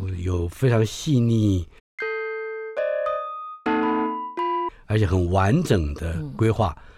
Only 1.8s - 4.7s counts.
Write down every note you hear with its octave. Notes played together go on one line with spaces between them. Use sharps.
A4 G6 C7
C5 D5 D#5
D#6
A#3 C4 D#4 A4 F#5 A5
B5
F4 B5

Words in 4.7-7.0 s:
而且很完整的规划；